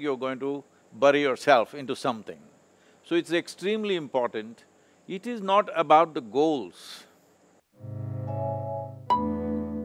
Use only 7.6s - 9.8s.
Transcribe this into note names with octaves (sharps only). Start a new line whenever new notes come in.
G#2 C3
C#5 E5 G#5
E2 A3 B3 D4 B5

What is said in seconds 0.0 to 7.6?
you're going to bury yourself into something. So it's extremely important. It is not about the goals.